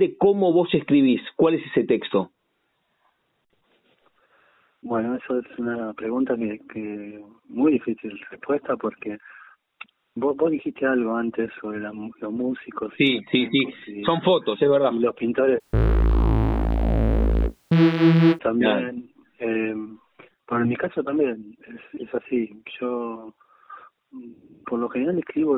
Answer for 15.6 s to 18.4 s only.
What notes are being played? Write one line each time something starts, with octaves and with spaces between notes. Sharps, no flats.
A1
E3